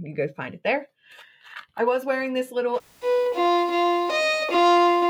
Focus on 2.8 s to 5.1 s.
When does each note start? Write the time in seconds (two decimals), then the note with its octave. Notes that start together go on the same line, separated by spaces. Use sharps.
3.03 B4
3.34 F4
3.70 F4
4.11 D#5
4.51 F4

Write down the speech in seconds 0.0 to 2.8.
you go find it there. I was wearing this little